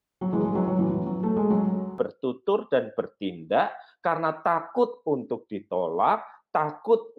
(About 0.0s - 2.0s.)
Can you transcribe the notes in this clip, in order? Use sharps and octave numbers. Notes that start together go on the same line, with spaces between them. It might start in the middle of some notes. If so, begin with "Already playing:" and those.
F#3
E3 G#3
E3 G#3
F#3
F#3
E3
E3
F#3
A3
G#3
F#3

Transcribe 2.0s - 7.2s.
bertutur dan bertindak karena takut untuk ditolak, takut